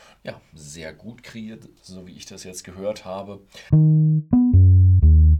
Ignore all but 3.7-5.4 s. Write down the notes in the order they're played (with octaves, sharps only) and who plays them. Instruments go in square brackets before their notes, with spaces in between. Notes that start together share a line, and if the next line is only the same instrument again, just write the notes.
[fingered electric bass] D#3
B3
F#2
D#2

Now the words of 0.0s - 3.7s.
ja, sehr gut kreiert, so wie ich das jetzt gehört habe.